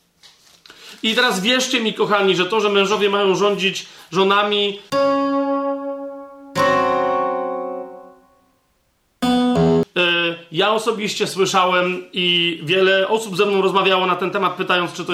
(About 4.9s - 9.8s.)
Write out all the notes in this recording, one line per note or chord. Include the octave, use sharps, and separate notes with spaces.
C#4
F#3 C4 F#4
B3
E2